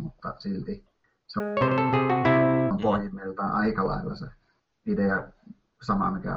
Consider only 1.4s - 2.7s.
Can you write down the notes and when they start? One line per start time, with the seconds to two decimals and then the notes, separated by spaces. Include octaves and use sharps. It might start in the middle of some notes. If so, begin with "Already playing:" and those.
Already playing: G#3
1.57 C#5
1.61 C3 C5
1.71 C5
1.78 A4
1.93 C3 G#4
2.10 F#4
2.25 C3 E4